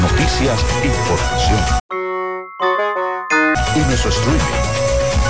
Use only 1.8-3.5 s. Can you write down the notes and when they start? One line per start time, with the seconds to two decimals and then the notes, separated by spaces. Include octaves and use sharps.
1.91 F#3 F#4 C#6 E6 C7
2.60 F#3 F#4 C6 D#6 A6
2.77 G#3 G#4
2.95 F#3 F#4
3.30 D#3 D#4 D#6 F#6 A6 C7 D#7